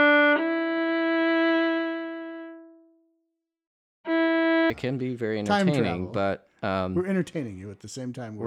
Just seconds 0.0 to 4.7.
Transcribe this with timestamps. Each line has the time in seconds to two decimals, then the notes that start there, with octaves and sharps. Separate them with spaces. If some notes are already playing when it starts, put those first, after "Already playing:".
Already playing: D4
0.40 E4
4.08 E4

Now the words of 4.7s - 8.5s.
It can be very entertaining, but um, we're entertaining you at the same time we're,